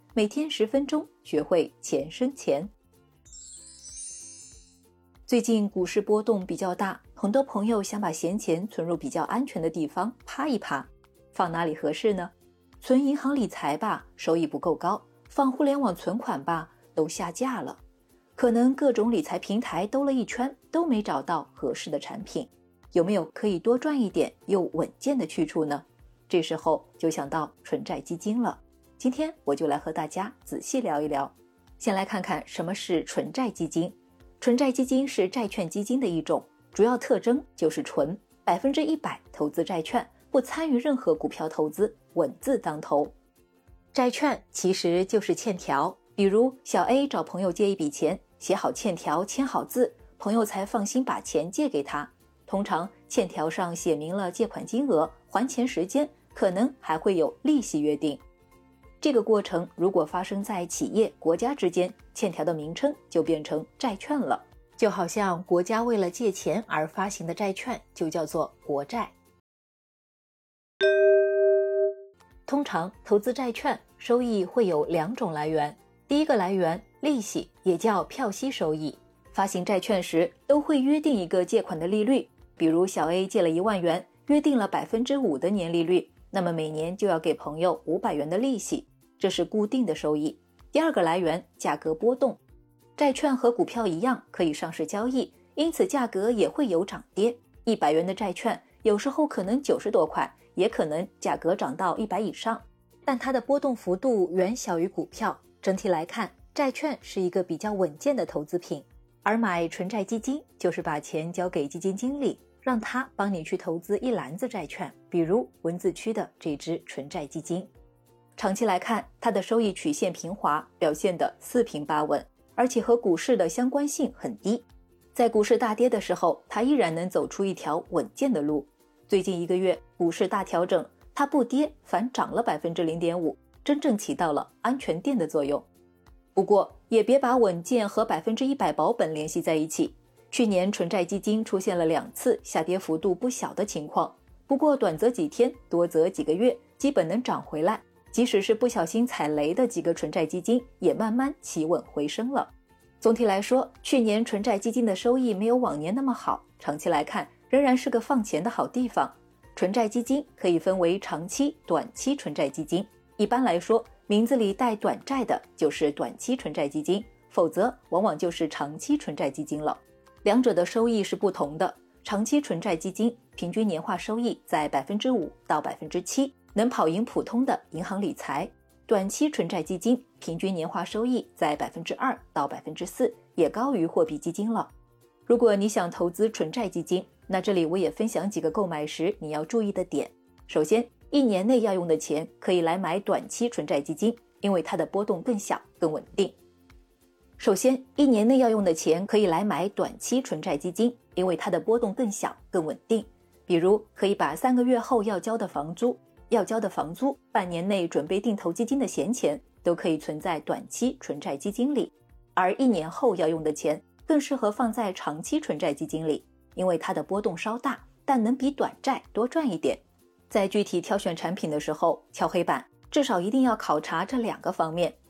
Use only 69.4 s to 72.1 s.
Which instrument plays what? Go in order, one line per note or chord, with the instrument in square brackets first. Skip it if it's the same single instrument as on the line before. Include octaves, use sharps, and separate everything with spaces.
[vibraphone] G4 D#5